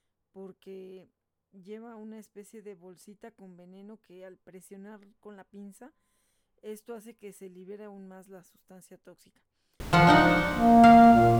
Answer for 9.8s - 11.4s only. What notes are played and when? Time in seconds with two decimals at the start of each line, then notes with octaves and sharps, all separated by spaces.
9.93 F3 F4 F#5
10.07 D4 D#4 F#5
10.53 A#3
10.84 F5
11.13 A#2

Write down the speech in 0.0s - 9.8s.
porque lleva una especie de bolsita con veneno que al presionar con la pinza esto hace que se libere aún más la sustancia tóxica.